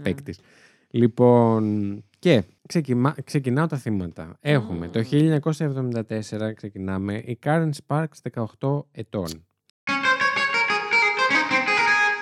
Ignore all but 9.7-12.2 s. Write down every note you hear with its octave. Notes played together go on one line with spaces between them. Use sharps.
C#4
C5
C#5
C#5
A#4
G#4
A#4
G#4
C5
C#4
D#4
C4
G#4
A#4
G#4